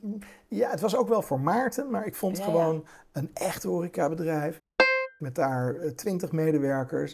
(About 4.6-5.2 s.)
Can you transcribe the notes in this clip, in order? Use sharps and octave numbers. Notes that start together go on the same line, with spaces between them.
C5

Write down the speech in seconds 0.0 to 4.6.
Ja, het was ook wel voor Maarten, maar ik vond Ja, gewoon een echt horecabedrijf